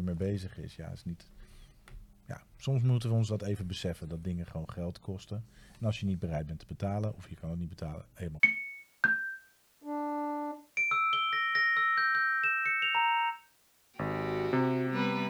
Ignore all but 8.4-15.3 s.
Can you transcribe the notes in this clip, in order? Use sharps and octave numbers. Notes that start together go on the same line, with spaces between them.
C#7
G6
D4
D7
E6
G7
A#6
A#6
E6
G6
G6
E7
C#7
F7
A#5
G#1 F#4 G4
C3
G3 B3 B4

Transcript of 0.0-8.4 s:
mee bezig is. Ja, is niet. Ja, soms moeten we ons dat even beseffen dat dingen gewoon geld kosten. En als je niet bereid bent te betalen, of je kan het niet betalen, helemaal